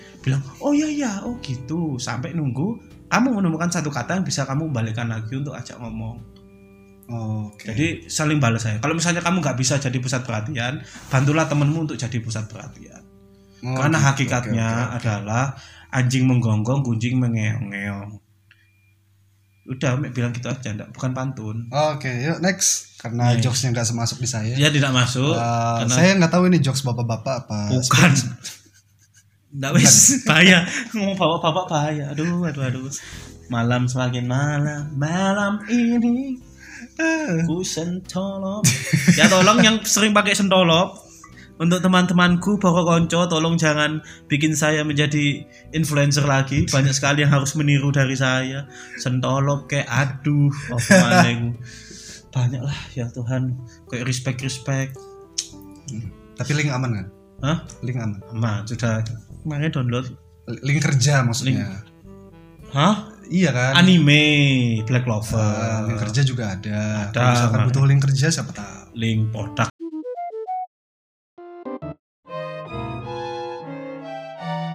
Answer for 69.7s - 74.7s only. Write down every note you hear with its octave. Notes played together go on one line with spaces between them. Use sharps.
E4
D#4
B4
F5
A4
F#5
F4
B3 C4 D4 G4 C5
E2 D3 D#4 E5
D#3 C5 D#5
C#2 G#2 B2 A#3 E4 D#6
F4 B4 G#5 A5
D#3 C#4 C5
E5 G5
E3 D5 F#5 A#5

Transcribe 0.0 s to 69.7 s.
bilang oh iya ya oh gitu. Sampai nunggu kamu menemukan satu kata yang bisa kamu kembalikan lagi untuk ajak ngomong Oke. Jadi saling balas saya. Kalau misalnya kamu nggak bisa jadi pusat perhatian, bantulah temenmu untuk jadi pusat perhatian. Oh, Karena gitu. hakikatnya Oke, oke, oke. adalah anjing menggonggong, kucing mengeong-ngeong. Udah, Mek bilang gitu aja, enggak, bukan pantun. Oke, yuk next. Karena jokesnya nggak semasuk di saya. Ya tidak masuk. Eh, karena saya nggak tahu ini jokes bapak-bapak apa. bukan. Enggak wis bahaya. Ngomong bapak-bapak bahaya. Aduh, aduh, aduh. Malam semakin malam, malam ini ku sentolop. Ya tolong yang sering pakai sentolop untuk teman-temanku pokok konco tolong jangan bikin saya menjadi influencer lagi banyak sekali yang harus meniru dari saya sentolop kayak aduh maneh banyak lah ya Tuhan kayak respect respect Tapi link aman kan? Hah? Link aman. aman sudah kemarin download Link kerja maksudnya. Hah? Iya kan? anime Black Clover link kerja juga ada. Ada, Kalau misalkan butuh link kerja siapa tahu. link produk